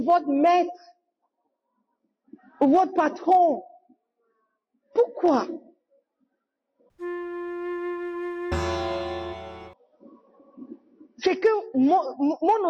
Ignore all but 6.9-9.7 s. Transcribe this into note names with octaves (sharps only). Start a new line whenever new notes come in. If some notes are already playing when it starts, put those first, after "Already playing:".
F4
E2 A2 F#3